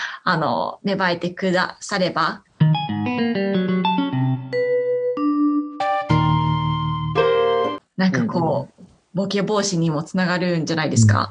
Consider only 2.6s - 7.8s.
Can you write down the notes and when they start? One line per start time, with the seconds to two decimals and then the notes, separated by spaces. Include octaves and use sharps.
2.61 D#3
2.75 G#5
2.89 G#2
3.06 B3
3.19 A#3
3.35 G3
3.54 F#3
3.69 F#3
3.85 A5
3.98 C#4
4.13 C3
4.53 B4
5.17 D4
5.80 D5 G5
6.10 D#2 A#2 D#3 A#4 C6
7.15 A#3 G4 A#4 C5 C6
7.64 D4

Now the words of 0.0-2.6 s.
あの、芽生えてくだされば、